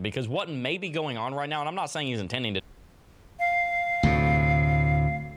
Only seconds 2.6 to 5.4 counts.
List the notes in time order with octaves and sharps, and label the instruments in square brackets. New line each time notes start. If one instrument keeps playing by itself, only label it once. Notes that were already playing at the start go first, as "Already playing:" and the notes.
[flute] F5
[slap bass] D2 A2 C3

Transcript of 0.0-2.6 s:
Because what may be going on right now, and I'm not saying he's intending to